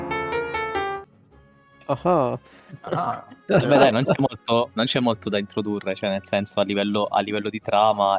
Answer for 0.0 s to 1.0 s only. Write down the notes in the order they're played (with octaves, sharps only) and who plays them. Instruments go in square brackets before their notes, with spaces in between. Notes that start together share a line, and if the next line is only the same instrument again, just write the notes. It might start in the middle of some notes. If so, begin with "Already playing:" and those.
Already playing: [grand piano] E1 D2 C#3 F3
A4
A#4
A4
G4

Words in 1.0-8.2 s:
Ah. Ah. Beh, dai, non c'è, molto, non c'è, molto, da introdurre, cioè nel senso a livello, a livello, di trama